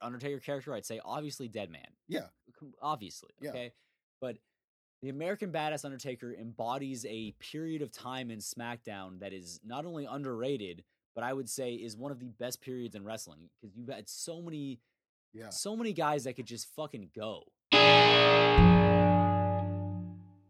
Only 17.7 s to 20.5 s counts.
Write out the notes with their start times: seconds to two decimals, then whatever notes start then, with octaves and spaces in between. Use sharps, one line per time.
17.73 D4 G#4
18.58 G2 F3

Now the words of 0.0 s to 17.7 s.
Undertaker character, I'd say obviously Dead Man. Yeah. Obviously, Yeah. okay. But the American Badass Undertaker embodies a period of time in SmackDown that is not only underrated, but I would say is one of the best periods in wrestling because you've had so many, Yeah. so many guys that could just fucking go,